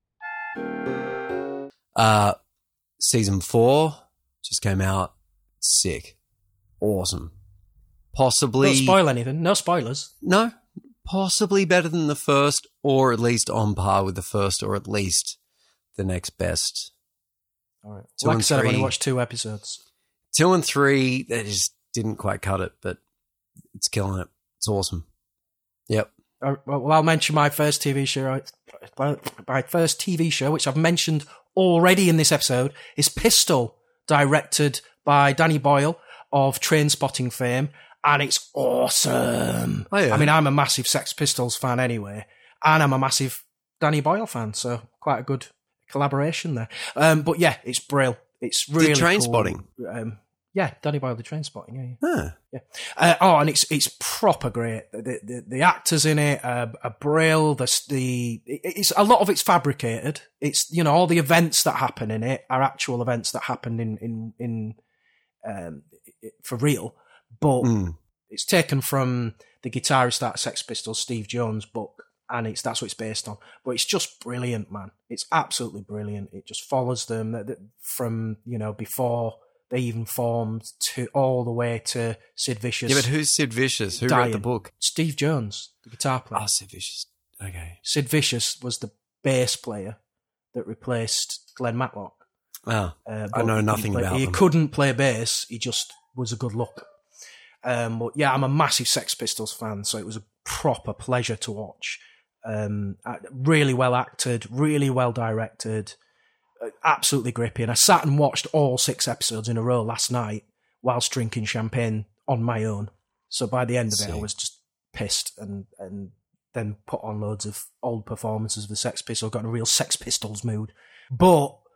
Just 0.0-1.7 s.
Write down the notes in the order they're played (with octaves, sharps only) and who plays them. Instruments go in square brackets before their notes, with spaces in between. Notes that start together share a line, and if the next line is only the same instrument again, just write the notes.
[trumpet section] F5 G#5 A5
[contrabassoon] D#1 [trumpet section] A3 F4 G5 [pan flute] A#4
[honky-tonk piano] C3
[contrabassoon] C#3 [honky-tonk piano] F#4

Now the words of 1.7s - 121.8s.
Uh, season four just came out. Sick, awesome. Possibly Don't spoil anything. No spoilers. No, possibly better than the first, or at least on par with the first, or at least the next best. All right. Two like I said, I've only watched two episodes. Two and three, they just didn't quite cut it, but it's killing it. It's awesome. Yep. Uh, well, I'll mention my first TV show. My first TV show, which I've mentioned already in this episode, is Pistol, directed by Danny Boyle of Trainspotting fame, and it's awesome. Oh, yeah. I mean, I'm a massive Sex Pistols fan anyway, and I'm a massive Danny Boyle fan, so quite a good collaboration there. Um, but yeah, it's brill. It's really Train cool. Spotting? Um, yeah, Danny Boyle, the Trainspotting. Yeah, yeah. Yeah. Uh, oh, and it's it's proper great. The the, the actors in it are, are brill. The the it's a lot of it's fabricated. It's you know all the events that happen in it are actual events that happened in in in um for real, but Mm. it's taken from the guitarist at Sex Pistols, Steve Jones' book, and it's that's what it's based on. But it's just brilliant, man. It's absolutely brilliant. It just follows them th- th- from you know before they even formed to all the way to Sid Vicious. Yeah, but who's Sid Vicious? Who wrote the book? Steve Jones, the guitar player. Oh, Sid Vicious. Okay. Sid Vicious was the bass player that replaced Glenn Matlock. Wow. Uh, I know nothing play- about He them. couldn't play bass. He just was a good look. Um, but yeah, I'm a massive Sex Pistols fan, so it was a proper pleasure to watch. Um, really well acted, really well directed, absolutely gripping. I sat and watched all six episodes in a row last night whilst drinking champagne on my own. So by the end of it, I was just pissed and and then put on loads of old performances of the Sex Pistols. Got in a real Sex Pistols mood. But